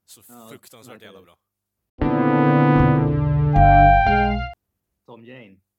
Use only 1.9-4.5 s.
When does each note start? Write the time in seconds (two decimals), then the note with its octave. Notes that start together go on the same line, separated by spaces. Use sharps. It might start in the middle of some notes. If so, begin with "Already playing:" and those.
2.01 A#2 D3 D#3 B3 C4 E4
2.76 B1 E2
3.56 G1 F5 G5
4.07 B1 G#3 F5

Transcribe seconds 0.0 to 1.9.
Så Ja, fruktansvärt jävla bra.